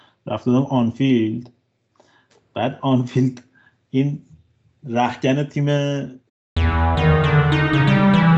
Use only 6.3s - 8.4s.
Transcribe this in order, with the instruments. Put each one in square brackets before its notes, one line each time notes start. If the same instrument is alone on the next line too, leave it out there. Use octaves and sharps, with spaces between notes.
[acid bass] E2
D#3
D3
D#4
C#3
G3
E3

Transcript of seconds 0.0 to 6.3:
رفته بودم آنفیلد. بعد آنفیلد این رخکن تیم